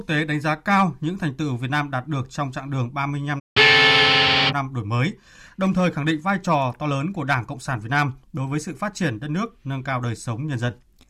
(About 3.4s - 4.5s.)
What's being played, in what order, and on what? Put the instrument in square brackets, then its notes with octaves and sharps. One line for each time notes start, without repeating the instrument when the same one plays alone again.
[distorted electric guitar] C#3 C4 [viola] A4